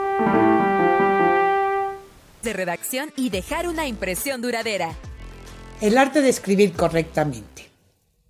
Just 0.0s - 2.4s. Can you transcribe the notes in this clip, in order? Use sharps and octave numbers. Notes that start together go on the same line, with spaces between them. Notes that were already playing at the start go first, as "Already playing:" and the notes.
Already playing: G4
A3
G3
A2 A3
G3
F3
G3
F3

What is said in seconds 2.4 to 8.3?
de redacción y dejar una impresión duradera. El arte de escribir correctamente.